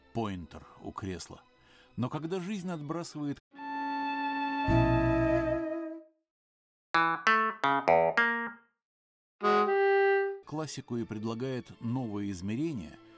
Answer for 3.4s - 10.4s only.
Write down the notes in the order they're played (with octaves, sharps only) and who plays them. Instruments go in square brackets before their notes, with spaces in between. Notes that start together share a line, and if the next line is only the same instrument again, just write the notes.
[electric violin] C#4 A5
[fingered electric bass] A#1 B2 [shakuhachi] E4 [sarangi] D#5
[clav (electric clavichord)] E3
A3
C#3
E2
A#3
[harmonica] G#3 F#4
G4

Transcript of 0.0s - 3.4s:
поинтер у кресла. Но когда жизнь отбрасывает